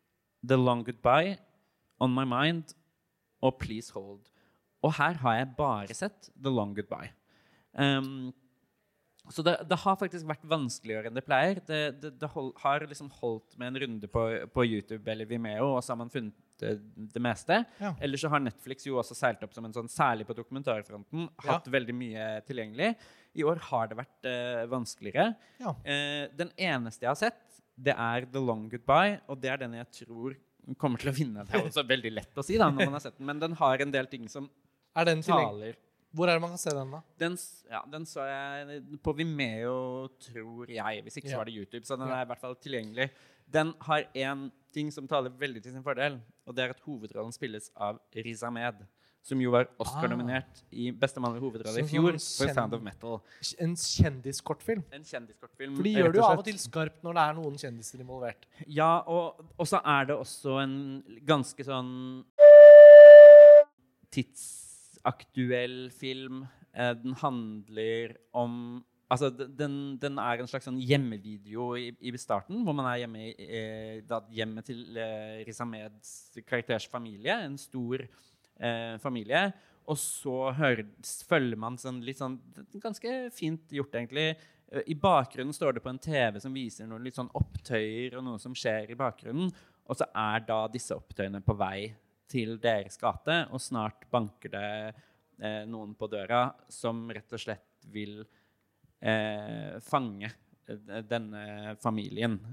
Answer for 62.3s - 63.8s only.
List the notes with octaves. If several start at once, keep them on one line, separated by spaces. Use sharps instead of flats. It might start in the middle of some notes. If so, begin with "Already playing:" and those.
D5